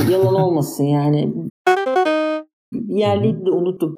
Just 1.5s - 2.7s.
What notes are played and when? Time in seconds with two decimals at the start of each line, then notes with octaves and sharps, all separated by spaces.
1.67 F#4
1.76 G4
1.86 C4
1.95 F#4
2.05 D#4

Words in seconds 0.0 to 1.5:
Yalan olmasın yani.